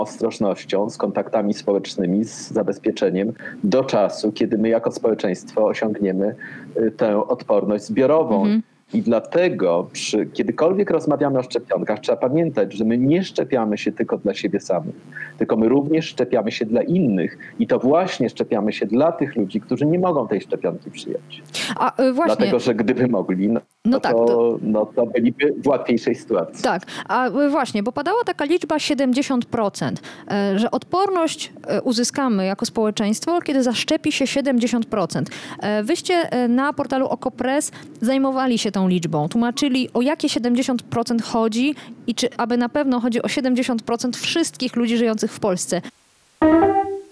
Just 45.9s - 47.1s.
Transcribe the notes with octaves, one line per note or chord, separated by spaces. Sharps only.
D#4
E4
G4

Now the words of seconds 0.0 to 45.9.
ostrożnością, z kontaktami społecznymi, z zabezpieczeniem do czasu, kiedy my jako społeczeństwo osiągniemy e, tę odporność zbiorową. Mhm. I dlatego, przy, kiedykolwiek rozmawiamy o szczepionkach, trzeba pamiętać, że my nie szczepiamy się tylko dla siebie samych, tylko my również szczepiamy się dla innych. I to właśnie szczepiamy się dla tych ludzi, którzy nie mogą tej szczepionki przyjąć. A, y, właśnie. Dlatego, że gdyby mogli, no, no, no tak, to, to... No, to byliby w łatwiejszej sytuacji. Tak, a y, właśnie, bo padała taka liczba 70%, e, że odporność uzyskamy jako społeczeństwo, kiedy zaszczepi się 70%. E, wyście na portalu Okopres zajmowali się tą liczbą, tłumaczyli o jakie 70% chodzi i czy aby na pewno chodzi o 70% wszystkich ludzi żyjących w Polsce.